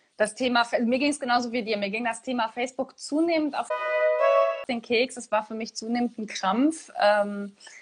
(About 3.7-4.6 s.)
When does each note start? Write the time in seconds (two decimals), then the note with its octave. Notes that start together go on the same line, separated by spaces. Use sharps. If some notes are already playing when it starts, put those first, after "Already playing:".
Already playing: B4 D#5
4.19 C#5 E5